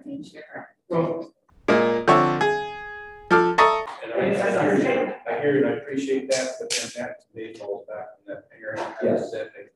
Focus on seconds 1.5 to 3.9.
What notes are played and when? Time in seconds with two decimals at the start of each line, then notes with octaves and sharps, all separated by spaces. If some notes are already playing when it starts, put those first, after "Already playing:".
1.68 A#2 G#3 A#3
2.08 D3 F3 C4 C#5 E5
2.41 G#4
3.31 F3 A4 D6 F6
3.58 A4 A5 A#5 C#6 D#6